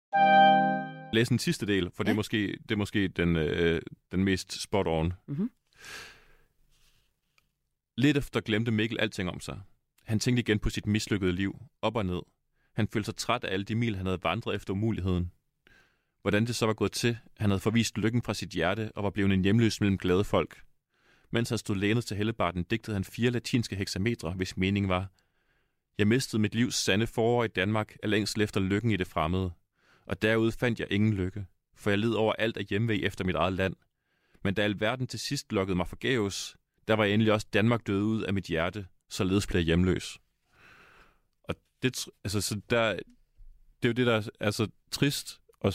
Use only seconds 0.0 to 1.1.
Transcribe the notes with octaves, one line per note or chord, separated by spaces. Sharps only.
D#3 G3 C4 D#5 G5